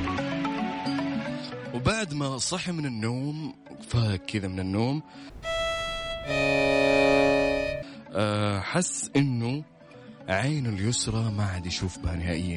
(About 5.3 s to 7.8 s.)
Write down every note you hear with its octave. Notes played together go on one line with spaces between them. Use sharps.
E5
C#3 D5 D#5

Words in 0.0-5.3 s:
وبعد ما صحي من النوم فاك كذا من النوم